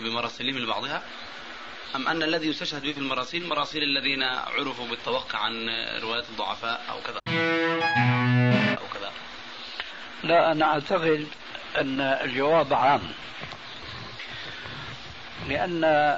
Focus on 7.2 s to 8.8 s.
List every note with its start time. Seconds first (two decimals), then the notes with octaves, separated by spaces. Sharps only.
7.28 E3
7.81 G#5
7.96 B2
8.51 G#3 D4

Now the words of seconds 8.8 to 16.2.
أو كذا؟ لا أنا أعتقد أن الجواب عام. لأن